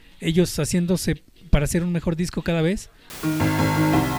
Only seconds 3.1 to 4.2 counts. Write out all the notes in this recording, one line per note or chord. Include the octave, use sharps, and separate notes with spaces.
D#3
G#1
G#1
D#3
C2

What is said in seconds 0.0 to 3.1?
ellos haciéndose para hacer un mejor disco cada vez,